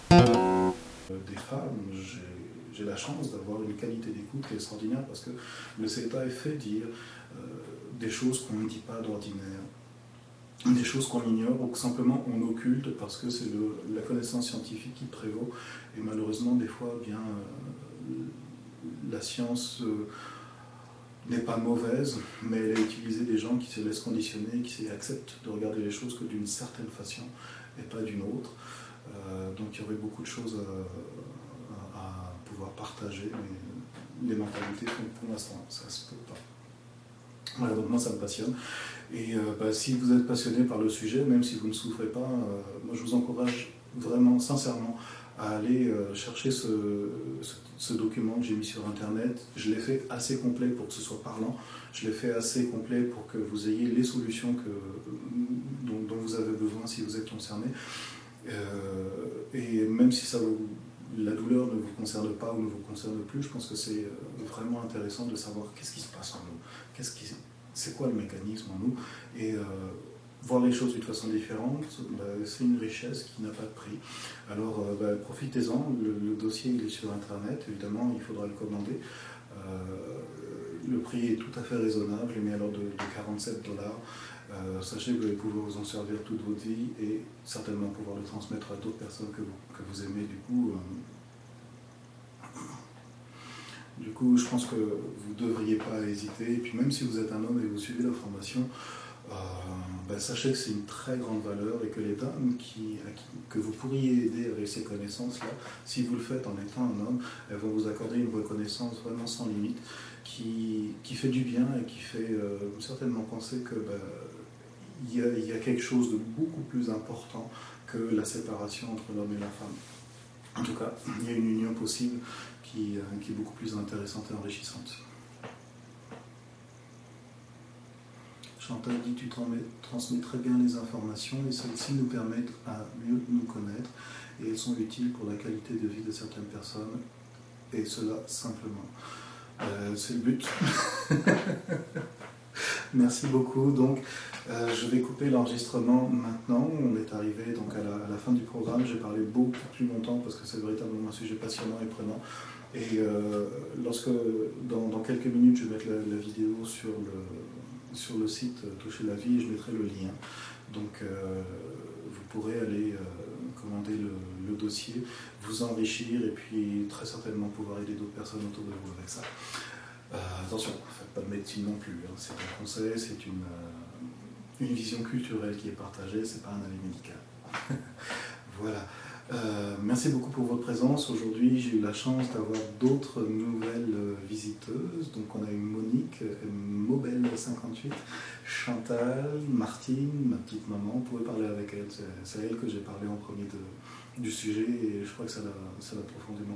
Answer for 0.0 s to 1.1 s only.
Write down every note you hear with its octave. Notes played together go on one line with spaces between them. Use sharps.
F3
B2
A#2
F#2